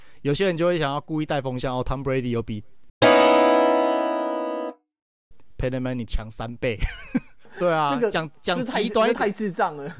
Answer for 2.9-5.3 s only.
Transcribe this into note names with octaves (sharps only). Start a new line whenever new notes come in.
A#3 B3 C#4 D#4 E4